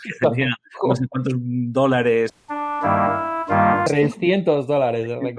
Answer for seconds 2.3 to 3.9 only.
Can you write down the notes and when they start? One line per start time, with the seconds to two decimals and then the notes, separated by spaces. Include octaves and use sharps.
2.49 D4
2.82 G2 D#3 G3 A#3 E4
3.49 G2 D#3 G3 A#3 F4